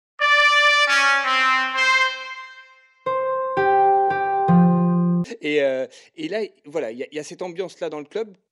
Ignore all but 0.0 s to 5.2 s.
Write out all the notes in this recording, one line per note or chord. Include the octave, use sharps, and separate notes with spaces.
D5
C#4
C4
C5
C5
G4
G4
F3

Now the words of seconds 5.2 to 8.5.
Et, et là, voilà, il y, a- il y a cette ambiance-là dans le club